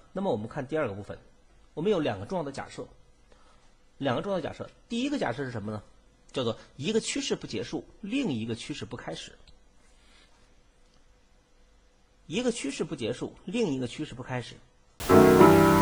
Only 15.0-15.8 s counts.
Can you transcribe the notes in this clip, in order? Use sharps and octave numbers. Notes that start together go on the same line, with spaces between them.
F#2 D#3 F#3 A3
G2 E3 G3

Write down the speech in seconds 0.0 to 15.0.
那么我们看第二个部分，我们有两个重要的假设，两个重要的假设。第一个假设是什么呢？叫做一个趋势不结束，另一个趋势不开始。一个趋势不结束，另一个趋势不开始，